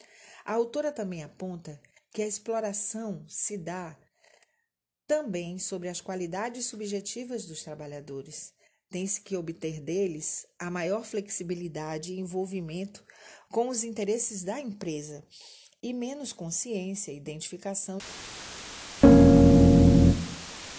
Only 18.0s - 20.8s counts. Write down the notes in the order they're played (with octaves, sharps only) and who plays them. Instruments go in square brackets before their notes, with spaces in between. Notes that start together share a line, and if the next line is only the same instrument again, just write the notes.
[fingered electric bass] E1 F2 A#3 C#4